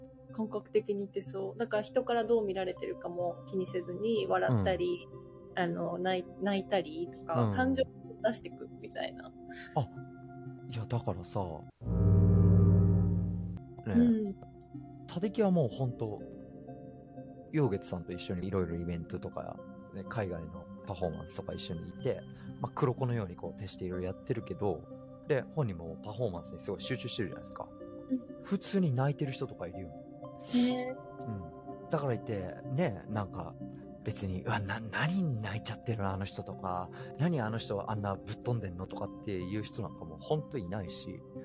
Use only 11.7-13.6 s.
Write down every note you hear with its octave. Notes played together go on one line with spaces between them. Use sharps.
A#1 G2